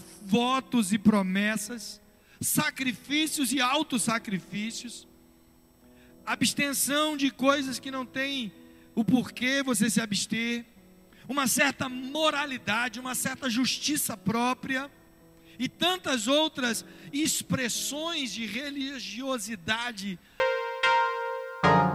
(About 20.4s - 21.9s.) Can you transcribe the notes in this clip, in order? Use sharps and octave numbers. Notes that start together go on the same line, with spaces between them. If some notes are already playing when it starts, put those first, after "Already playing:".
Already playing: A#4 C5
A#4 C5
F#2 D3 F3 G#4 A#4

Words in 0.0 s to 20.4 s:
votos e promessas, sacrifícios e autossacrifícios, abstenção de coisas que não tem o porquê você se abster, uma certa moralidade, uma certa justiça própria e tantas outras expressões de religiosidade